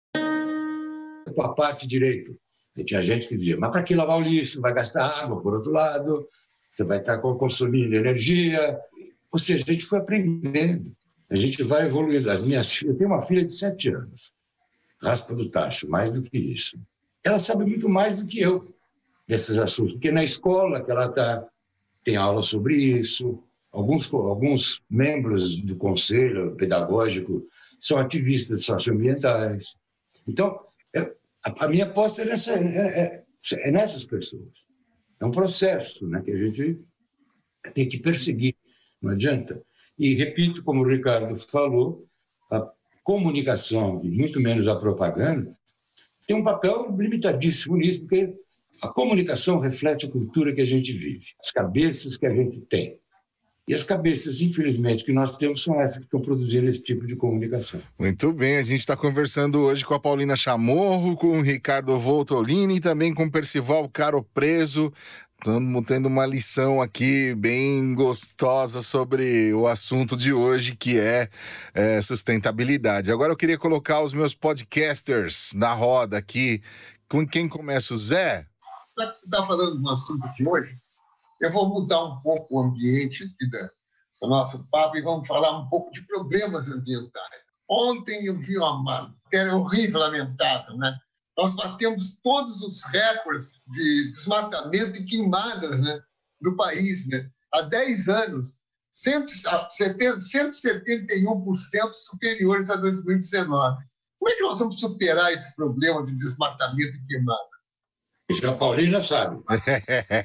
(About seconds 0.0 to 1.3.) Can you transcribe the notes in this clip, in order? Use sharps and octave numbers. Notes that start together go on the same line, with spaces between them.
D#4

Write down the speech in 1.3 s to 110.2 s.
a tua parte direito. E tinha gente que dizia, mas para que lavar o lixo? Vai gastar água, por outro lado, você vai estar consumindo energia. Ou seja, a gente foi aprendendo, a gente vai evoluindo. As minhas filhas, eu tenho uma filha de sete anos, raspa do tacho, mais do que isso. Ela sabe muito mais do que eu desses assuntos, porque na escola que ela está, tem aula sobre isso, Alguns, alguns membros do conselho pedagógico são ativistas socioambientais. Então, é, a, a, minha aposta é, nessa, é, é, é, nessas pessoas. É um processo né, que a gente tem que perseguir, não adianta. E repito, como o Ricardo falou, a comunicação, e muito menos a propaganda, tem um papel limitadíssimo nisso, porque a comunicação reflete a cultura que a gente vive, as cabeças que a gente tem. E as cabeças, infelizmente, que nós temos são essas que estão produzindo esse tipo de comunicação. Muito bem, a gente está conversando hoje com a Paulina Chamorro, com o Ricardo Voltolini e também com o Percival Caro Preso. Estamos tendo uma lição aqui bem gostosa sobre o assunto de hoje, que é, é sustentabilidade. Agora eu queria colocar os meus podcasters na roda aqui. Com quem começa o Zé? Você está falando do assunto de hoje, eu vou mudar um pouco o ambiente aqui da, do nosso papo e vamos falar um pouco de problemas ambientais. Ontem eu vi uma, era horrível, lamentável, né? Nós batemos todos os recordes de desmatamento e queimadas né, no país. Né? Há 10 anos, 171% superiores a 2019. Como é que nós vamos superar esse problema de desmatamento e queimada? Isso a Paulina sabe.